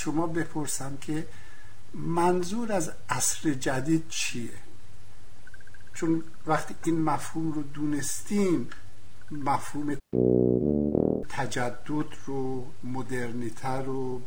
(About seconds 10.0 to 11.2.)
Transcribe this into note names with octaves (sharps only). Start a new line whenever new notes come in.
B1
D2
D#1